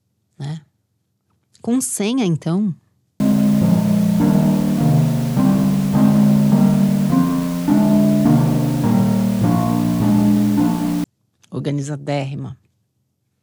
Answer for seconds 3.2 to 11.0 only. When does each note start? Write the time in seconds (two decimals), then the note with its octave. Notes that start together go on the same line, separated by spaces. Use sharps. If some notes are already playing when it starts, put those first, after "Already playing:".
Already playing: D3 G#3 C4
3.61 A#2 F3 G#3
4.20 D#3 G3 A#3 D4
4.78 C3 D#3 A#3
5.36 D3 G3 C4
5.93 D3 G#3 C4
6.52 D3 G3 A#3
7.10 F3 C4
7.68 D3 G#3 D4
8.25 C3 D#3 A#3 D4
8.84 A#2 G3 A#3
9.41 A#2 F3 A#3 D4
10.00 A#2 G#3 D4
10.57 F3 A#3 D4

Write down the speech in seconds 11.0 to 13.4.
organizadérrima.